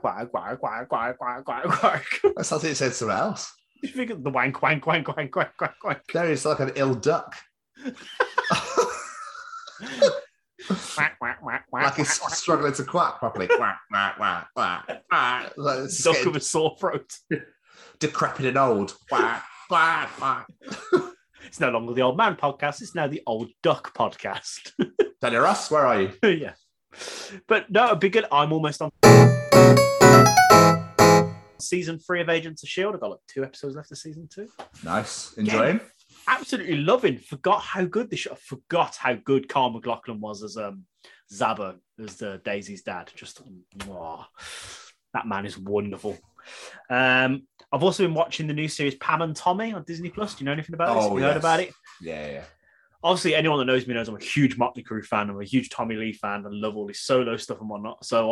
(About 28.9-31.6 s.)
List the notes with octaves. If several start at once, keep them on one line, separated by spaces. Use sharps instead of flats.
B1 A2 E3 G#3 D5
C#2 B2 F#3 C#5
C#5
C#2 B2 F#3 B4
E5
G#5
F#5
G#2 E3 G#3 E5
G#2 E3 G#3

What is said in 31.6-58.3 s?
season three of Agents of Shield. I've got like two episodes left of season two. Nice. Enjoying? Absolutely loving. Forgot how good the show. Forgot how good Kyle MacLachlan was as um Zabo as uh, Daisy's dad. Just oh, that man is wonderful. Um, I've also been watching the new series Pam and Tommy on Disney Plus. Do you know anything about this? Oh, Have you heard about it? Yeah, yeah. Obviously anyone that knows me knows I'm a huge Motley Crue fan. I'm a huge Tommy Lee fan. I love all his solo stuff and whatnot. So